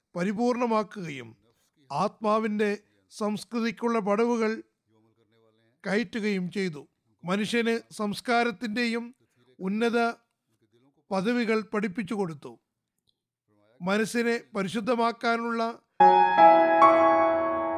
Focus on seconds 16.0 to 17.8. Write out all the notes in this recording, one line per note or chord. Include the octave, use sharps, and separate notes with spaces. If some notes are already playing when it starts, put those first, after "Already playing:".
Already playing: F#3 G#5
E4 G#5
E4 C#6